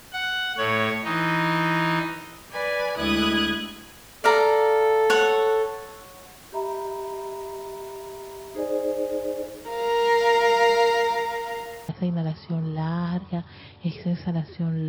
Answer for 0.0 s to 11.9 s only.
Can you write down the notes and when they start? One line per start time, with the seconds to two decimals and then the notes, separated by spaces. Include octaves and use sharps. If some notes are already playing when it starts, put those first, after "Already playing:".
0.12 F#5
0.57 A2 C#5
1.04 E3 D#4
2.51 B4 D5 G#5
2.95 D2 G#3 E4 D#6 F#6 G#6
4.24 A4 D5 F5 A#5
5.10 C#5 F#5
6.52 G4 D#5 E5 A#5 B5
8.55 D#4 G#4 C5 D5 D#5 G#5
9.70 A#4 F5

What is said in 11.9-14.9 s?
esa inhalación larga, esa exhalación